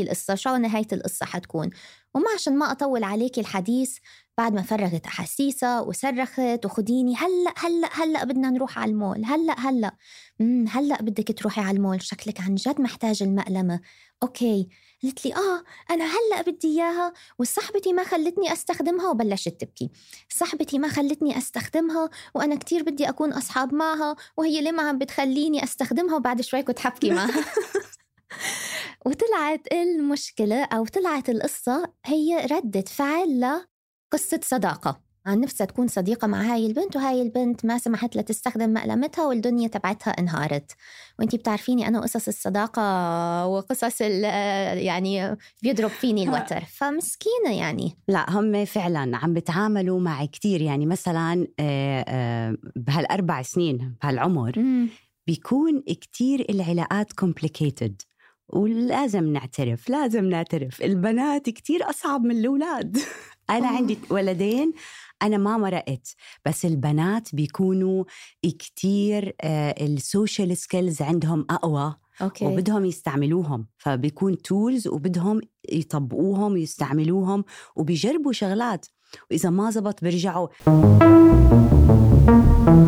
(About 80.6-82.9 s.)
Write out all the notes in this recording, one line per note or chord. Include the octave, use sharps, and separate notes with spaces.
D#3
G#2
E4
B1
A#2
D2
A2
C#2
A#3
D1
E3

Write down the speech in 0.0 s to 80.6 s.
القصة شو نهاية القصة حتكون. وما عشان ما أطول عليك الحديث بعد ما فرغت أحاسيسها وصرخت وخديني هلأ هلأ هلأ بدنا نروح على المول هلأ هلأ. هلأ بدك تروحي على المول شكلك عن جد محتاج المقلمة. أوكي. قالت لي آه أنا هلأ بدي إياها. وصاحبتي ما خلتني أستخدمها. وبلشت تبكي. صاحبتي ما خلتني أستخدمها وأنا كتير بدي أكون أصحاب معها وهي ليه ما عم بتخليني أستخدمها؟ وبعد شوي كنت حبكي معها. وطلعت المشكلة أو طلعت القصة هي ردة فعل لقصة صداقة. عن نفسها تكون صديقة مع هاي البنت وهاي البنت ما سمحت لها تستخدم مقلمتها والدنيا تبعتها انهارت. وانتي بتعرفيني أنا قصص الصداقة وقصص يعني بيضرب فيني الوتر. فمسكينة يعني. لا هم فعلا عم بتعاملوا مع كتير. يعني مثلا آه، آه، بهالأربع سنين بهالعمر بيكون كتير العلاقات complicated. ولازم نعترف لازم نعترف. البنات كتير أصعب من الأولاد. أنا عندي ولدين أنا ما مرقت بس البنات بيكونوا كتير ال social skills عندهم أقوى okay. وبدهم يستعملوهم. فبيكون tools وبدهم يطبقوهم ويستعملوهم وبيجربوا شغلات. وإذا ما زبط بيرجعوا